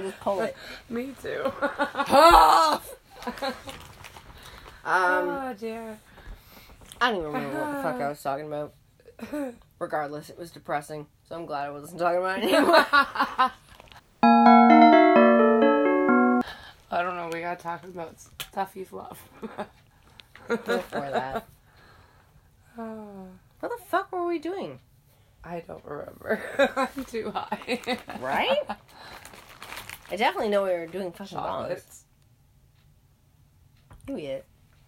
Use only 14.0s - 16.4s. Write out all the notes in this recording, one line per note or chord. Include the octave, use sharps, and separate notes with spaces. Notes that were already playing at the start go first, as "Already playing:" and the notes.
A#3 G#5
A#3 F#5
D#4 F5
F5
F#4 E5
A#3 D5
A4
D4 C#5
F#4
B3